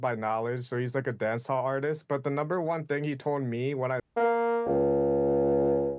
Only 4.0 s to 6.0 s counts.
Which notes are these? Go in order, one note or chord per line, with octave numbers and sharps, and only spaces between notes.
A#3
C#2